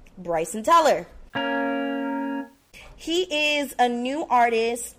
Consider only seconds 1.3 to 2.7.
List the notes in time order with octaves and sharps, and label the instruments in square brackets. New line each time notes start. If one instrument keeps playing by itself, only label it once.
[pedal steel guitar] A#3 C#4 A#4